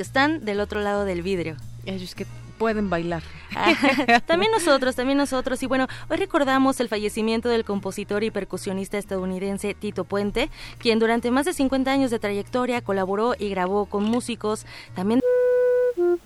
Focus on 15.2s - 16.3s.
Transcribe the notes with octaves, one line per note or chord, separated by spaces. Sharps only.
B4
F4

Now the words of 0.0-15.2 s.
están del otro lado del vidrio. Ellos que pueden bailar. también nosotros, también nosotros. Y bueno, hoy recordamos el fallecimiento del compositor y percusionista estadounidense Tito Puente, quien durante más de 50 años de trayectoria colaboró y grabó con músicos también